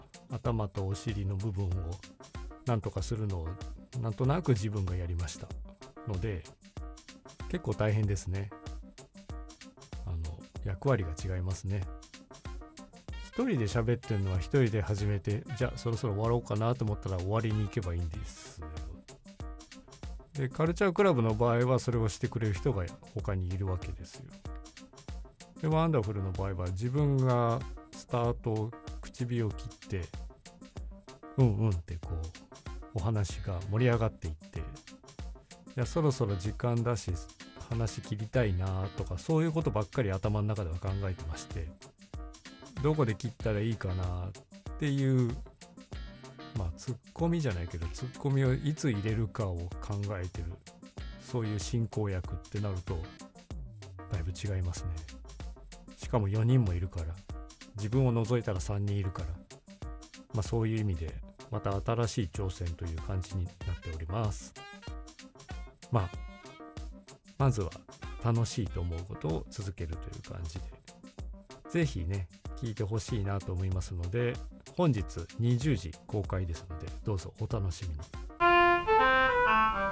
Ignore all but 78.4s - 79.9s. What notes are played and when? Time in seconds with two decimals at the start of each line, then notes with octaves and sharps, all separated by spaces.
78.41 F4
78.87 A4
78.99 C4
79.28 B4
79.46 A3
79.74 G3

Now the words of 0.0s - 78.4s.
頭とお尻の部分をなんとかするのをなんとなく自分がやりました。ので結構大変ですね。あの役割が違いますね。一人で喋ってるのは一人で始めてじゃあそろそろ終わろうかなと思ったら終わりに行けばいいんですでカルチャークラブの場合はそれをしてくれる人が他にいるわけですよ。でワンダフルの場合は自分がスタート口火を切ってうんうんってこうお話が盛り上がっていっていやそろそろ時間だし話切りたいなとかそういうことばっかり頭の中では考えてましてどこで切ったらいいかなっていうまあツッコミじゃないけどツッコミをいつ入れるかを考えてるそういう進行役ってなるとだいぶ違いますね。しかも4人もいるから 自分を除いたら3人いるから まあそういう意味でまた新しい挑戦という感じになっております。まあまずは楽しいと思うことを続けるという感じで是非ね聞いてほしいなと思いますので本日 20時公開ですのでどうぞお楽しみに。